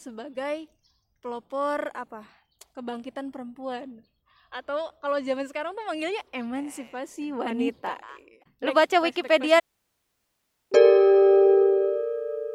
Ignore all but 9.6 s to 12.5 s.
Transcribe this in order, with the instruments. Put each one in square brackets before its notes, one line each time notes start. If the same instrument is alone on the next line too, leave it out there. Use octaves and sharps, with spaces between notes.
[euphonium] G4 [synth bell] A4 A#4 D5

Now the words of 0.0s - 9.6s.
sebagai pelopor apa? Kebangkitan perempuan. Atau kalau zaman sekarang tuh manggilnya emansipasi wanita. Lu baca Wikipedia